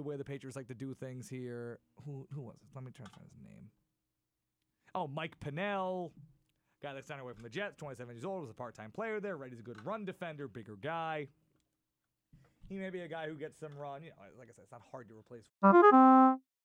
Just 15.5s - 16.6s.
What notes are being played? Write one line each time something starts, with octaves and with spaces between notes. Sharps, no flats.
G3
F4
G#4
C4